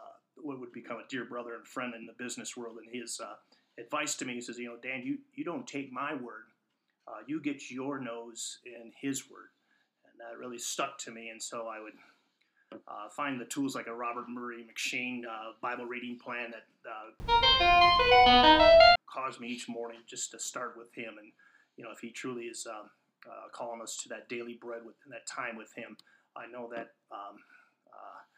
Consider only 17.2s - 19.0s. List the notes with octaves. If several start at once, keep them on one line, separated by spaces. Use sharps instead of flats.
A#4
C5
F4
C6
B4
F#5
B3
D#4
E5
F5